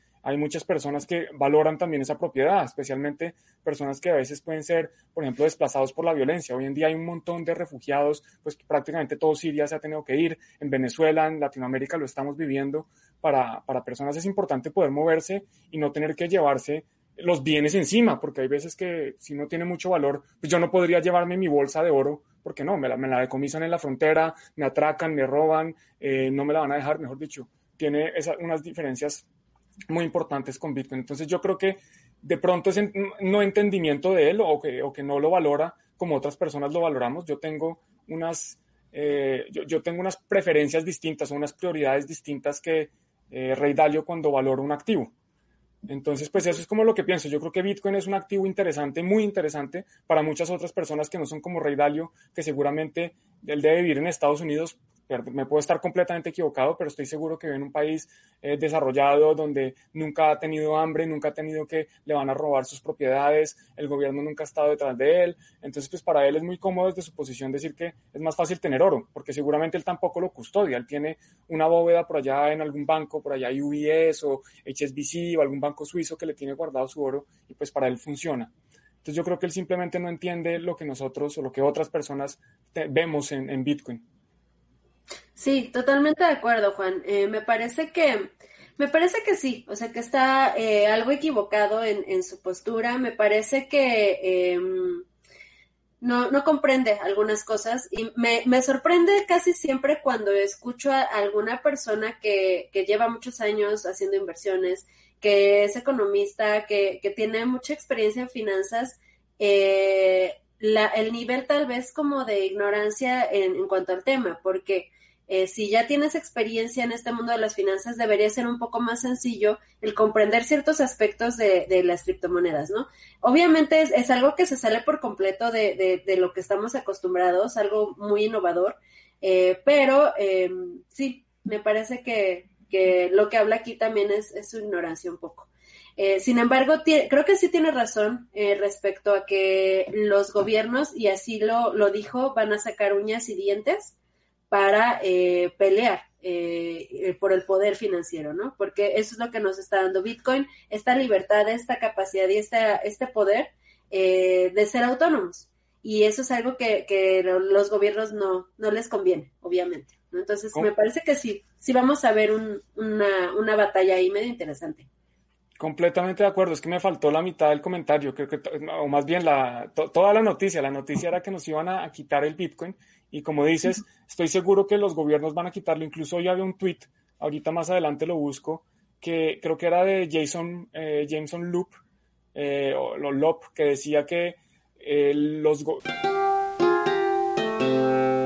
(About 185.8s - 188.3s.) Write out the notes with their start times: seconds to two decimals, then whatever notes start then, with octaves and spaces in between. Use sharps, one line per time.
185.85 F5 G5
186.04 G4
186.60 F4 G#4
186.86 G4 A#5
187.37 A3 D#5
187.60 C3 E5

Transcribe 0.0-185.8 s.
Hay muchas personas que valoran también esa propiedad, especialmente personas que a veces pueden ser, por ejemplo, desplazados por la violencia. Hoy en día hay un montón de refugiados, pues prácticamente todo Siria se ha tenido que ir. En Venezuela, en Latinoamérica lo estamos viviendo. Para, para personas es importante poder moverse y no tener que llevarse los bienes encima, porque hay veces que si no tiene mucho valor, pues yo no podría llevarme mi bolsa de oro porque no, me la, me la decomisan en la frontera, me atracan, me roban, eh, no me la van a dejar, mejor dicho, tiene unas diferencias muy importantes con Bitcoin. Entonces yo creo que de pronto es no entendimiento de él o que, no lo valora como otras personas lo valoramos. Yo tengo unas, eh, yo, tengo unas preferencias distintas unas prioridades distintas que eh, Rey Dalio cuando valora un activo. Entonces, pues eso es como lo que pienso. Yo creo que Bitcoin es un activo interesante, muy interesante para muchas otras personas que no son como Rey Dalio, que seguramente él debe vivir en Estados Unidos me puedo estar completamente equivocado, pero estoy seguro que vive en un país eh, desarrollado donde nunca ha tenido hambre, nunca ha tenido que le van a robar sus propiedades, el gobierno nunca ha estado detrás de él. Entonces, pues para él es muy cómodo desde su posición decir que es más fácil tener oro, porque seguramente él tampoco lo custodia. Él tiene una bóveda por allá en algún banco, por allá UBS o HSBC o algún banco suizo que le tiene guardado su oro y pues para él funciona. Entonces yo creo que él simplemente no entiende lo que nosotros o lo que otras personas vemos en, Bitcoin. Sí, totalmente de acuerdo, Juan. Eh, me parece que me parece que sí, o sea que está eh, algo equivocado en, su postura. Me parece que em, no, no comprende algunas cosas y me, me, sorprende casi siempre cuando escucho a alguna persona que, que lleva muchos años haciendo inversiones, que es economista, que, que tiene mucha experiencia en finanzas, eh, la, el nivel tal vez como de ignorancia en, en cuanto al tema, porque eh, si ya tienes experiencia en este mundo de las finanzas, debería ser un poco más sencillo el comprender ciertos aspectos de, de las criptomonedas, ¿no? Obviamente es, es, algo que se sale por completo de, de, de, lo que estamos acostumbrados, algo muy innovador, eh, pero eh, sí, me parece que, que lo que habla aquí también es, su ignorancia un poco. Eh, sin embargo, creo que sí tiene razón eh, respecto a que los gobiernos, y así lo, lo dijo, van a sacar uñas y dientes para eh, pelear por el poder financiero, ¿no? Porque eso es lo que nos está dando Bitcoin, esta libertad, esta capacidad y esta, este poder de ser autónomos. Y eso es algo que, que los gobiernos no, no les conviene, obviamente. Entonces, me parece que sí, sí vamos a ver una, una batalla ahí medio interesante. Completamente de acuerdo, es que me faltó la mitad del comentario, creo que, o más bien la, toda la noticia, la noticia era que nos iban a, quitar el Bitcoin y como dices, estoy seguro que los gobiernos van a quitarlo, incluso hoy había un tweet, ahorita más adelante lo busco, que creo que era de Jason, eh, Jameson Loop, eh, o Lop, que decía que eh, los,